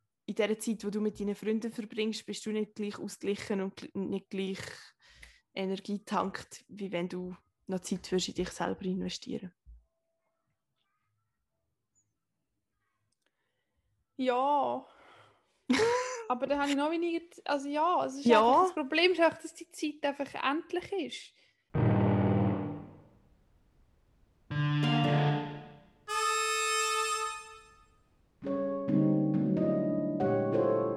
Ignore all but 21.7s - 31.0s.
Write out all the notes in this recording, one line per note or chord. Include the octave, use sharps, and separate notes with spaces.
G2 A#2 D#3
D3
A#3 F5 C6
D3 F3 G#3
A4 D#6
G3 C#4 G#4 C#5
D3 G3 G#3 A#3 C4 D#4
F#3 A3 B3 C4
D4 E4 D#5
A#2 G#3 G4 C#5 F#5
E4 F4 A4 C5 C#5